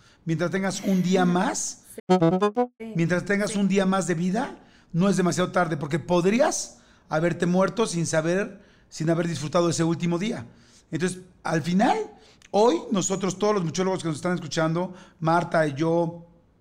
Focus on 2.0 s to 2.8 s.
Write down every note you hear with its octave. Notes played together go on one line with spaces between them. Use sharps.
F#3
E3
F#3
G#3
B3